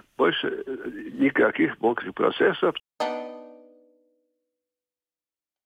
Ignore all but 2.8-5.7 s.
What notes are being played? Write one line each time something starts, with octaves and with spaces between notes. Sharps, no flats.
B3 D4 D#4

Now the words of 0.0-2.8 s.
больше никаких мокрых процессов,